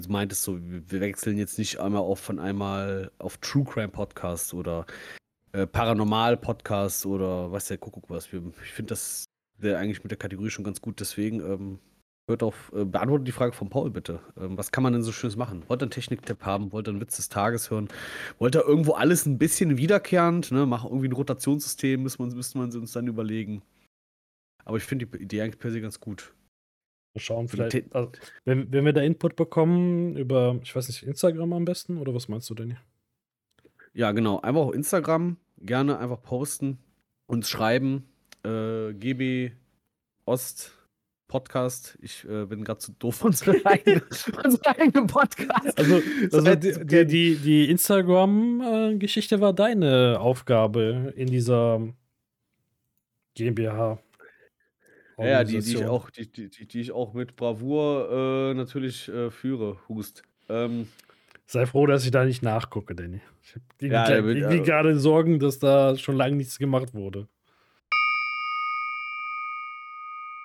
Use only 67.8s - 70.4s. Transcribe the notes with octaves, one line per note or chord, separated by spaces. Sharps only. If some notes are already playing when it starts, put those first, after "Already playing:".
D#6 C#7 D7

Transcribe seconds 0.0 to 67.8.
meintest, so wir wechseln jetzt nicht einmal auf von einmal auf True Crime Podcast oder äh, Paranormal Podcast oder was der Kuckuck was. Ich finde das eigentlich mit der Kategorie schon ganz gut. Deswegen ähm, hört auf, äh, beantwortet die Frage von Paul bitte. Ähm, was kann man denn so Schönes machen? Wollt ihr einen Techniktipp haben? Wollt ihr einen Witz des Tages hören? Wollt ihr irgendwo alles ein bisschen wiederkehrend? Ne? Mach irgendwie ein Rotationssystem, müsste man, müsste man uns dann überlegen. Aber ich finde die Idee eigentlich per se ganz gut. Mal schauen, vielleicht, also, wenn, wenn wir da Input bekommen über, ich weiß nicht, Instagram am besten oder was meinst du denn? Ja, genau. Einfach auf Instagram gerne einfach posten, uns schreiben. Äh, GB Ost Podcast. Ich äh, bin gerade zu doof, unsere eigene, unsere eigene Podcast. Also, also die, die, die, die Instagram-Geschichte war deine Aufgabe in dieser GmbH. Ja, die, die, ich auch, die, die, die ich auch mit Bravour äh, natürlich äh, führe, Hust. Ähm, Sei froh, dass ich da nicht nachgucke, Danny. Ich habe die, ja, die, die gerade Sorgen, dass da schon lange nichts gemacht wurde.